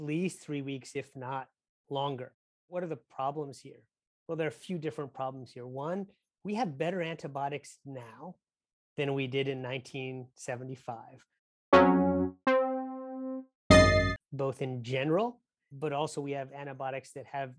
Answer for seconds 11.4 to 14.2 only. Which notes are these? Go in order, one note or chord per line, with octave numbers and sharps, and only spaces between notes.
F2 F#3 C#4
C4
G#1 F#2 D#5 A6 C7